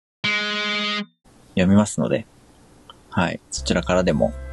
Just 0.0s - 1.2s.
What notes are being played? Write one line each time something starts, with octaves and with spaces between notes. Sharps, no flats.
G#3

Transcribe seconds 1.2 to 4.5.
読みますので、はい、そちらからでも